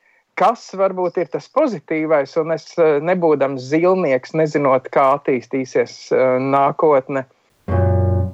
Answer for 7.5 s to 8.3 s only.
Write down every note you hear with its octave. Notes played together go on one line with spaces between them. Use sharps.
F#2 A#2